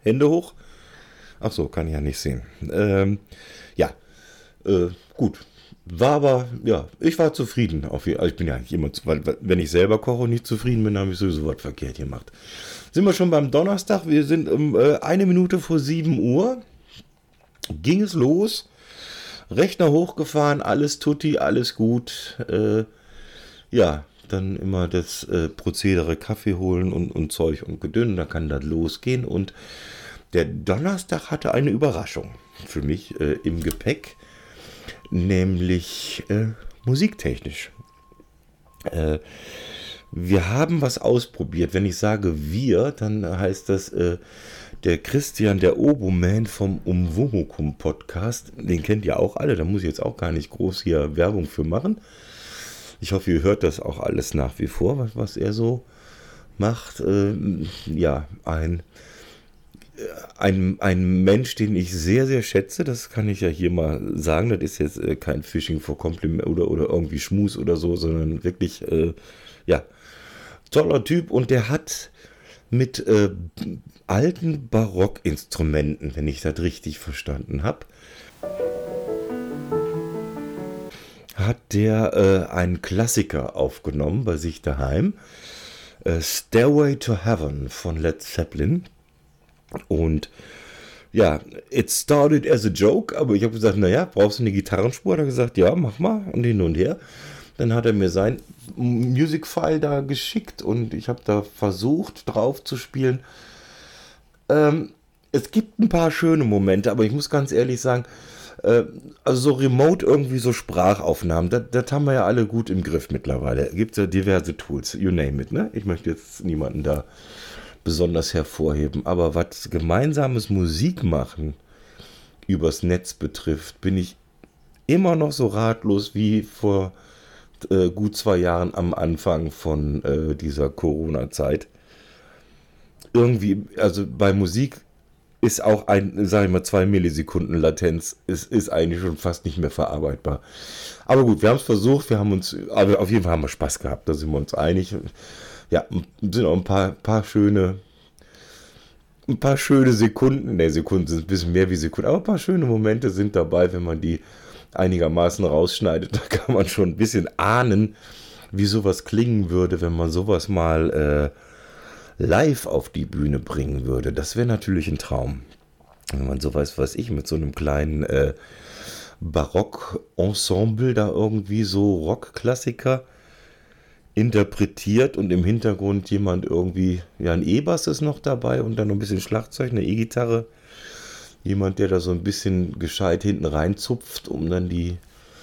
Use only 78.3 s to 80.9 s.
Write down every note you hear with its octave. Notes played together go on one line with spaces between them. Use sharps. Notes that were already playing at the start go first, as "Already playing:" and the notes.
F#3 D5
F#4 B4
D5
F#3 B4
E4 A4
B3
D3
E3 A4
E3
A3
D4
F#3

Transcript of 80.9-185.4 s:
hat der äh, einen Klassiker aufgenommen bei sich daheim. Äh, Stairway to Heaven von Led Zeppelin. Und ja, it started as a joke, aber ich habe gesagt, naja, brauchst du eine Gitarrenspur? Hat er gesagt, ja, mach mal und hin und her. Dann hat er mir sein Music-File da geschickt und ich habe da versucht drauf zu spielen. Ähm, es gibt ein paar schöne Momente, aber ich muss ganz ehrlich sagen, äh, also so remote irgendwie so Sprachaufnahmen, das, haben wir ja alle gut im Griff mittlerweile. Es gibt ja diverse Tools, you name it, ne? Ich möchte jetzt niemanden da besonders hervorheben, aber was gemeinsames Musik machen übers Netz betrifft, bin ich immer noch so ratlos wie vor äh, gut zwei Jahren am Anfang von äh, dieser Corona-Zeit. Irgendwie, also bei Musik ist auch ein, sage ich mal, zwei Millisekunden Latenz, ist, ist eigentlich schon fast nicht mehr verarbeitbar. Aber gut, wir haben es versucht, wir haben uns, aber auf jeden Fall haben wir Spaß gehabt, da sind wir uns einig. Ja, sind auch ein paar, paar schöne, ein paar schöne Sekunden, ne, Sekunden sind ein bisschen mehr wie Sekunden, aber ein paar schöne Momente sind dabei, wenn man die einigermaßen rausschneidet. Da kann man schon ein bisschen ahnen, wie sowas klingen würde, wenn man sowas mal äh, live auf die Bühne bringen würde, das wäre natürlich ein Traum. Wenn man so weiß, was ich, mit so einem kleinen äh, Barock-Ensemble da irgendwie so Rockklassiker interpretiert und im Hintergrund jemand irgendwie, ja, ein E-Bass ist noch dabei und dann noch ein bisschen Schlagzeug, eine E-Gitarre. Jemand, der da so ein bisschen gescheit hinten reinzupft, um dann die